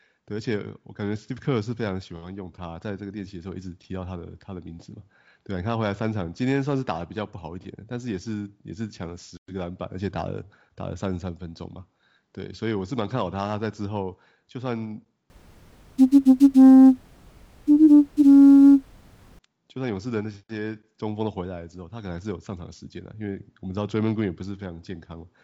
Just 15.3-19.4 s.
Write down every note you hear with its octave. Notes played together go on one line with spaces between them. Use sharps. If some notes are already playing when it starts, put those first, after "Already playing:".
C4
C#4
C4
C#4
C4
D4
D#4
D4
D4
C#4